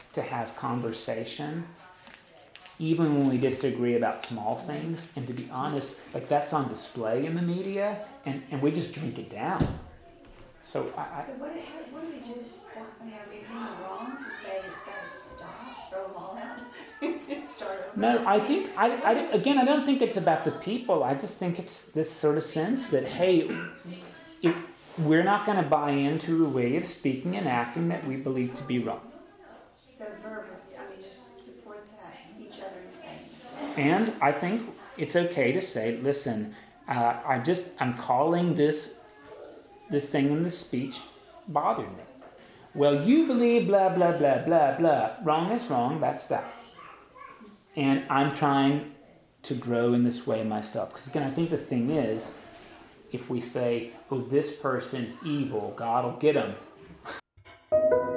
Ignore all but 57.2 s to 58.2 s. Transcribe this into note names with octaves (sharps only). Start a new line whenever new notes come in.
D#5
B4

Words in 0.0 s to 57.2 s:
to have conversation, even when we disagree about small things. And to be honest, like that's on display in the media, and, and we just drink it down. So I. So what, what do we do to stop? I mean, are we being wrong to say it's got to stop, throw them all out, start over? No, I think I, I again I don't think it's about the people. I just think it's this sort of sense that hey, it, we're not going to buy into a way of speaking and acting that we believe to be wrong. So verbal, I mean, just support that, each other and say. And I think it's okay to say, listen, uh, I just I'm calling this this thing in the speech bothered me. Well, you believe blah blah blah blah blah. Wrong is wrong. That's that. And I'm trying to grow in this way myself because again, I think the thing is if we say, oh, this person's evil, God will get him.